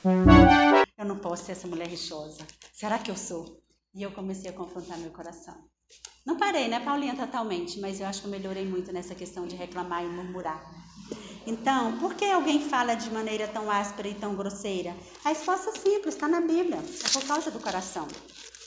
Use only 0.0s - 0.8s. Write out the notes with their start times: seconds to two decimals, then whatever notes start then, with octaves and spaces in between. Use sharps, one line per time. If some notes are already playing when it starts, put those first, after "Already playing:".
0.04 F#3
0.24 A#1 F#2 D4 E4 C#5 F#5
0.45 D4 F#5 G5
0.70 G4 A#4 B4 C#5 E5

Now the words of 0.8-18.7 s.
Eu não posso ser essa mulher rixosa. Será que eu sou? E eu comecei a confrontar meu coração. Não parei, né, Paulinha, totalmente, mas eu acho que eu melhorei muito nessa questão de reclamar e murmurar. Então, por que alguém fala de maneira tão áspera e tão grosseira? A resposta é simples, está na Bíblia, é por causa do coração.